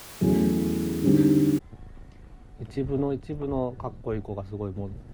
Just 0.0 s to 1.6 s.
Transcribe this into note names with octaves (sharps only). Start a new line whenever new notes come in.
E2 C#3 F#3 A3 C#4
D3 G3 C4 D#4 G4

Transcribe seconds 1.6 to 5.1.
うん、一部の一部のかっこいい子がすごいもう